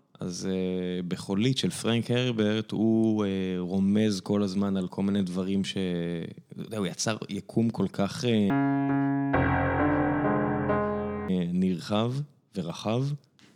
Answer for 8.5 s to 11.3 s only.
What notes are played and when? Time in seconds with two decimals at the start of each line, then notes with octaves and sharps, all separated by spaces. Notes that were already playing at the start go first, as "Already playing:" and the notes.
Already playing: C#3
8.89 C#3
9.33 F1
9.79 D3
10.24 G#3
10.69 G#3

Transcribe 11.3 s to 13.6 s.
נרחב ורחב,